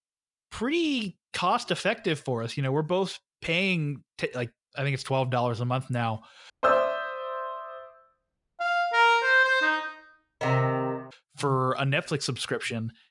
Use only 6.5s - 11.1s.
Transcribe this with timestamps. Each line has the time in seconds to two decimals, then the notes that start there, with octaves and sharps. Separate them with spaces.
6.63 C5 D5 E5 D#6 E6 G6
8.60 F5
8.93 A#4
9.22 C5
9.45 C5
9.62 D#4
10.41 C3 D#3